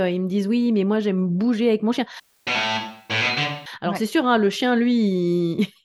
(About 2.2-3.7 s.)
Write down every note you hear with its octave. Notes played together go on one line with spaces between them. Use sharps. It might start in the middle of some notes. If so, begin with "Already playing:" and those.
B2
A2
A2
B2
D3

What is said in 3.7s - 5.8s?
Alors c'est sûr, hein, le chien lui.